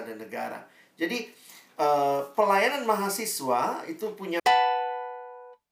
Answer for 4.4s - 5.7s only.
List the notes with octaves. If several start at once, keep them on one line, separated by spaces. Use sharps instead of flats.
B4 F#5 A5 B5